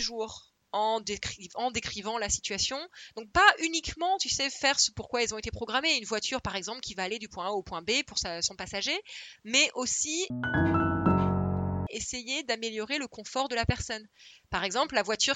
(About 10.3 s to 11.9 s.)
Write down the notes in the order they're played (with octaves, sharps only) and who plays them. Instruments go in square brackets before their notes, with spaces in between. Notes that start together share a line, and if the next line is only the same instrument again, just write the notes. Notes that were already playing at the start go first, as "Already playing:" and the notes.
Already playing: [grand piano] B2
F#6
G#1 F#2 E3 G#6
E6
F#6
F#1 F#2 F#3 E6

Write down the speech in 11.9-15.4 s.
essayer d'améliorer le confort de la personne. Par exemple, la voiture